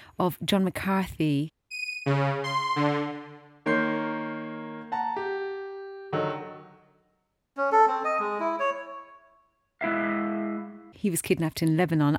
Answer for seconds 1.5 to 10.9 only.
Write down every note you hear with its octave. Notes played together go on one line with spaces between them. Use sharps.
D#7
C#3
C6
D3
D#3 A#3 C#5 C6 G6 C7
F#5 A5 A#5
G4
D3 D#3 F#3 D#4
C#4
A4
C4
D#5
G#3
E4
C#5
G#3 E4 E5 F5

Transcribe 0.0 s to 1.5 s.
of John McCarthy.